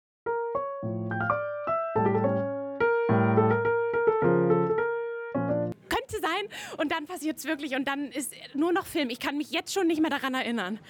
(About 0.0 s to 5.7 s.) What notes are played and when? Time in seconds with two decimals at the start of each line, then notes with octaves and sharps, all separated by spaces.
0.26 A#4 A#5
0.55 C#5 C#6
0.83 A2 F3
1.11 G5 G6
1.21 F5 F6
1.30 D5 D6
1.67 E5 E6
1.95 A2 G3 A4 A5
2.05 G4 G5
2.14 A4 A5
2.24 C#4 C#5
2.80 A#4
3.09 A2 G3
3.37 A4
3.50 A#4
3.65 A#4
3.94 A#4
4.07 A4
4.22 C#3 F3 A#4
4.50 A4
4.69 A4
4.78 A#4
5.35 A#2 F3 C#4 C#5
5.49 D4 D5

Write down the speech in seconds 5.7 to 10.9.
könnte sein. Und dann passiert es wirklich und dann ist nur noch Film. Ich kann mich jetzt schon nicht mehr daran erinnern.